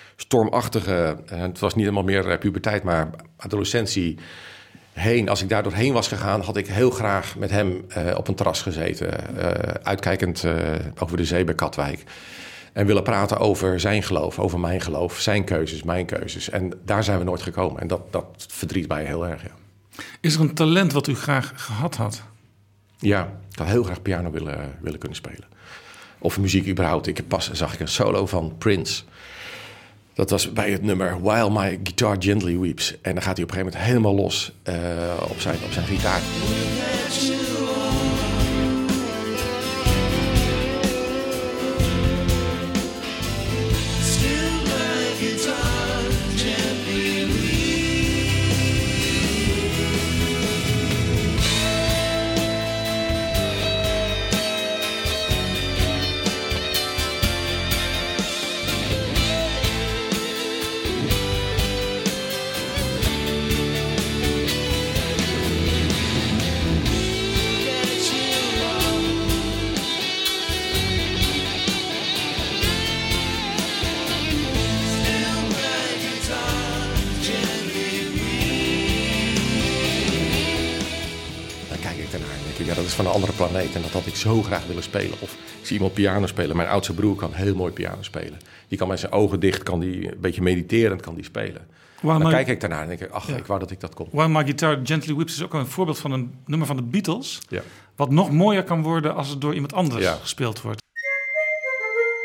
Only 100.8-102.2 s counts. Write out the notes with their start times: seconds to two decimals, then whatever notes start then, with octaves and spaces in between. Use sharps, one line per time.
100.96 A#6
101.03 C#5 C7
101.34 D#5
101.65 C5
101.79 A4
101.94 A#4